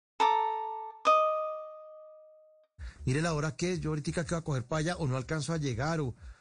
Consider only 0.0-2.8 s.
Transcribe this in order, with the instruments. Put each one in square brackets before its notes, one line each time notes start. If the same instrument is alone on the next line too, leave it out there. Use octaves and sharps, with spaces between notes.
[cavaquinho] A4 A#5 D6
D#5 D6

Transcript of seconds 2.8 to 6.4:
mire la hora que es. Yo ahorita que voy a coger para allá o no alcanzo a llegar o,